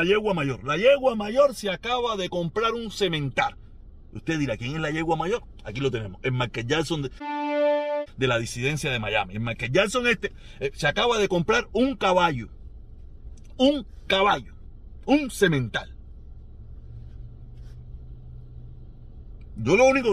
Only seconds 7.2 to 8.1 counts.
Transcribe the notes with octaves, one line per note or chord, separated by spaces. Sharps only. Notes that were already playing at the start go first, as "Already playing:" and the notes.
Already playing: D4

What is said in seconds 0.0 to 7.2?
yegua mayor. La yegua mayor se acaba de comprar un cementar. Usted dirá, ¿quién es la yegua mayor? Aquí lo tenemos. El Michael Jackson